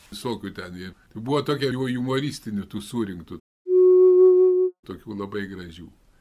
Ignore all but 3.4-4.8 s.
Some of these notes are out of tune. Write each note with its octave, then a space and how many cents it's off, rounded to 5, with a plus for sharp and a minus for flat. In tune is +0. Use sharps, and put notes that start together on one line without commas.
F#4 -15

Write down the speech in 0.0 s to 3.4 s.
visokių ten. Tai buvo tokia jų humoristinių tų surinktų,